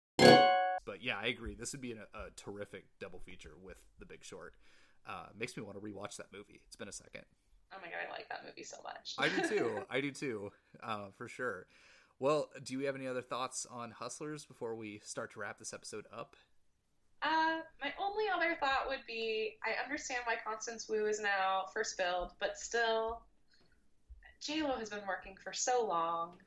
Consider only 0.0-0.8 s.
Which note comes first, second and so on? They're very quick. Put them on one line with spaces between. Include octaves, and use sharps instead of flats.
C6 C#5 F#5 C#6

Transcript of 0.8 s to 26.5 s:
But yeah, I agree. This would be a, a terrific double feature with The Big Short. Uh, makes me want to rewatch that movie. It's been a second. Oh my god, I like that movie so much. I do too. I do too, uh, for sure. Well, do you have any other thoughts on Hustlers before we start to wrap this episode up? Uh, my only other thought would be I understand why Constance Wu is now first billed, but still, J Lo has been working for so long.